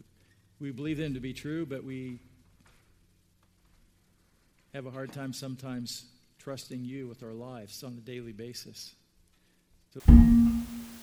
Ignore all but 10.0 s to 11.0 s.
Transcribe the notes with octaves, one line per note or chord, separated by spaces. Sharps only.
A#3